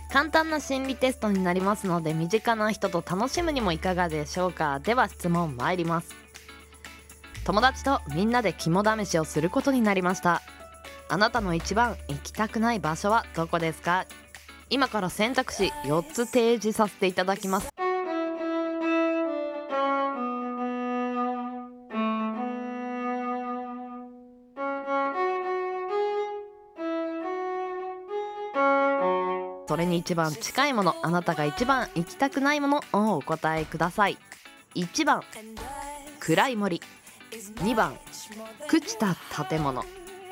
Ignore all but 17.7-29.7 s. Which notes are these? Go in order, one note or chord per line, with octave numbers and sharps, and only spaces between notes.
F#4
E4
E4
E4
D4
C#4
B3
B3
A3
B3
C#4
C#4
F#4
F#4
G#4
E4
F#4
G#4
C#4
F#3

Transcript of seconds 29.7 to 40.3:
それに一番近いもの、あなたが一番行きたくないものをお答えください。1番 暗い森。2番 朽ちた建物。